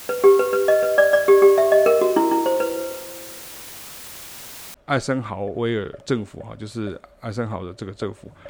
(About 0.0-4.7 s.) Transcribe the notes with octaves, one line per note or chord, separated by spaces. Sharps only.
B4
G4
B4
B4
D#5
B4
D5
D5
G4
G4
E5
D#5
A#4
F#4
E4
E4
C5
B4